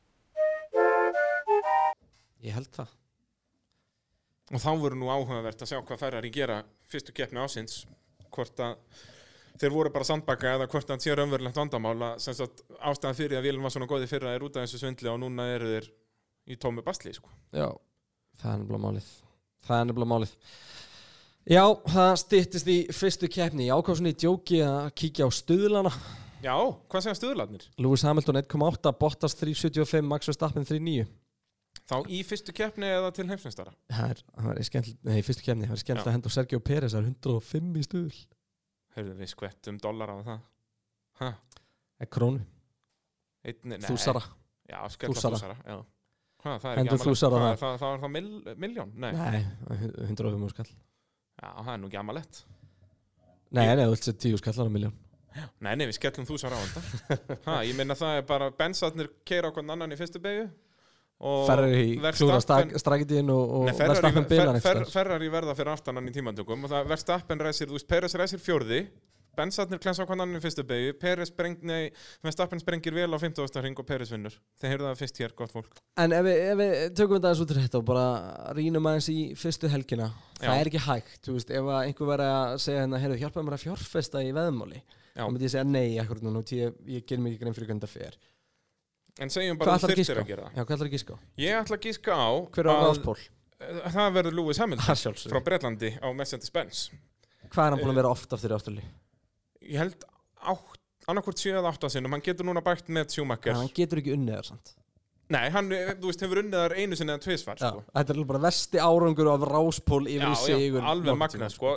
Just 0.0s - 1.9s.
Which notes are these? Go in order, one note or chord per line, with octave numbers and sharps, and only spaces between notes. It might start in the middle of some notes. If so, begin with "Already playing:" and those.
D#5
F4 A4 C5 C#5
D5 F5 F#6
G#4 A5
D#5 G5 A#5 B5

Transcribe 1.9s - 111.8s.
Ég held það. Og þá voru nú áhugavert að sjá hvað færar í gera fyrstu keppni ásins hvort að þeir voru bara sandbaka eða hvort hann sé raunverulegt vandamál að sem sagt, ástæðan fyrir að Vélum var svona góði fyrra er út af þessu svindli og núna eru þeir í tómi basli sko. Já, það er nefnilega málið. Það er nefnilega málið. Já, það styttist í fyrstu keppni. Ég ákvað svona í djóki að kíkja á stuðlana. Já, hvað segja stuðlarnir? Lewis Hamilton 1.8, Bottas 3.75, Max Verstappen 3.9 Þá í fyrstu keppni eða til heimsmeistara? Það er, skemmt, nei, fyrstu keppni Það er skemmt að henda á Sergio Pérez er 105 í stuðl. Hörðu við skvettum dólar á það. Ha, er krónu, nei, þúsara. Já, skella Þúsara. þúsara já. Hvað, það er ekki amalegt það. það, það, það er þá mil, miljón? Nei. Nei, 105 skall Já, það er nú ekki amalett Nei, nei, þú vilt setja 10 skallar á miljón Nei, nei, við skellum þúsara á þetta ha, Ég minna það er bara bensarnir keira okkur annan í fyrstu beigju og Ferrari klúra strakitíðin og, og Nei, Ferrari, verða fyrir aftanan í tímantökum og það Verstappen ræsir, þú veist, Peres ræsir fjórði Bensarnir klensa okkur annan í fyrstu beigju Peres spreng, nei, Verstappen sprengir vel á 50. ring og Peres vinnur Þeir heyrðu það fyrst hér, gott fólk En ef við, ef við tökum þetta aðeins út í þetta og bara rínum aðeins í fyrstu helgina Já. það er ekki hægt, þú veist, ef einhver verið að segja hérna, heyrðu, hjálpaðu mér að fjárfesta í veðmáli Já. þá myndi ég segja nei, akkur núna, ég, ég ger mikið grein fyrir hvernig það fer En segjum Hvað bara ætlar þú að að Já, hvað ætlar að gíska á? Ég ætla að gíska á Hver er á að- ráðspól? Það verður Lewis Hamilton frá Bretlandi á Mercedes-Benz Hvað er hann búin að vera oft aftur í ástrali? Ég held annarkvort 7 eða 8 sinnum Hann getur núna bætt með Schumacher. Hann getur ekki unnið þar samt. Nei, hann, eh, þú veist, hefur unnið þar einu sinni eða tvisvar Já, sko. Þetta er bara vesti árangur af ráspól yfir í já, sigur alveg magnað tímann, sko.